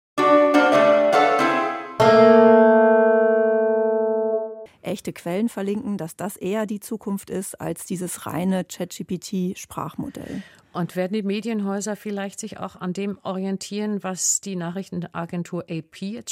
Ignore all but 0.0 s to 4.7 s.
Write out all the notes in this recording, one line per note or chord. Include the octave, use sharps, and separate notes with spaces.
D4 F#4
A#3 D4 C5 F#5
G3 A3 D4 B4 E5
A4 B4 C#5 F5 F#5
C4 E4 G#4
A3 A#3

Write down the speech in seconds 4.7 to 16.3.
echte Quellen verlinken, dass das eher die Zukunft ist als dieses reine ChatGPT-Sprachmodell. Und werden die Medienhäuser vielleicht sich auch an dem orientieren, was die Nachrichtenagentur AP jetzt